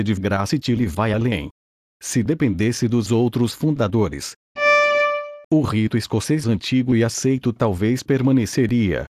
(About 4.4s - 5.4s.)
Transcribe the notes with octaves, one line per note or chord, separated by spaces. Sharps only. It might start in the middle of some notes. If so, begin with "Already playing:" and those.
D5